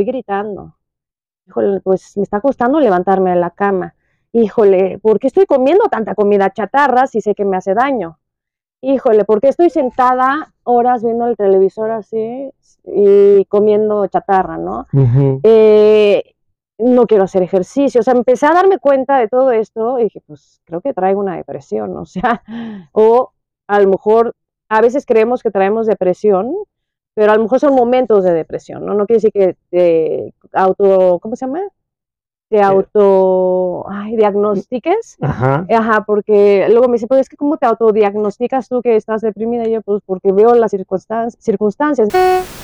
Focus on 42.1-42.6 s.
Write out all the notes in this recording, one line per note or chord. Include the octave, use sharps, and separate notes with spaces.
F#4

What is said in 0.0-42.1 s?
gritando. Híjole, pues me está costando levantarme de la cama. Híjole, ¿por qué estoy comiendo tanta comida chatarra si sé que me hace daño? Híjole, ¿por qué estoy sentada horas viendo el televisor así y comiendo chatarra, no? Eh, no quiero hacer ejercicio. O sea, empecé a darme cuenta de todo esto y dije, pues creo que traigo una depresión, o sea, o a lo mejor a veces creemos que traemos depresión, pero a lo mejor son momentos de depresión, ¿no? No quiere decir que te auto, ¿cómo se llama? Te auto, ay, diagnostiques. Ajá. Ajá, porque luego me dice, pues es que ¿cómo te autodiagnosticas tú que estás deprimida? Y yo, pues porque veo las circunstan- circunstancias.